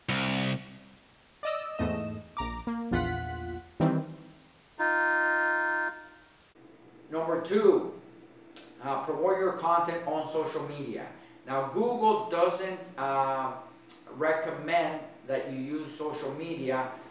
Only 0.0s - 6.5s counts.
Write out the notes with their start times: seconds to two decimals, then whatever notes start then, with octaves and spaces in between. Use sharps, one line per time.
0.09 C2
1.43 D5 D#5 E6
1.78 E2 G#2 A3 D#5 E7
2.37 A#1 A#5 D6
2.67 A#3
2.91 A#1 E2 F4 F#5 F#6 B6
3.80 D#3 E3 G3 C4
4.79 D#4 F4